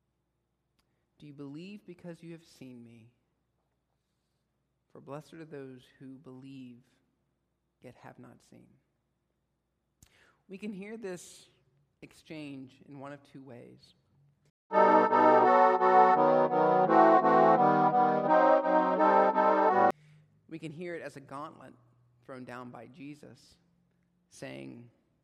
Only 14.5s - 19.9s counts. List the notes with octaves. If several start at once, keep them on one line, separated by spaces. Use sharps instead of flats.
B2 G3 D#4 A4
B2 G3 D#4 A4
F#3 B3 F#4 A4
F#3 B3 F#4 A4
D#3 F#3 B3
D#3 F#3 B3
E3 A3 C4 F#4
E3 A3 C4 F#4
D#3 G3 B3
D#3 G3 B3
F#3 C4 D#4
F#3 C4 D#4
G3 C4 D#4 A4
G3 C4 D#4 A4
A2 G3 B3 F#4